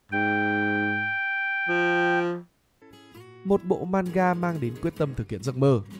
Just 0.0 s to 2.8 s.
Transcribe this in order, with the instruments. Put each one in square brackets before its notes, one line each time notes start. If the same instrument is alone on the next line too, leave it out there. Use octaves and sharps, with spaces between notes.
[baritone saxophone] G#2 [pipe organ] G5
[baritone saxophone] F3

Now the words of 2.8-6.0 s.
một bộ manga mang đến quyết tâm thực hiện giấc mơ,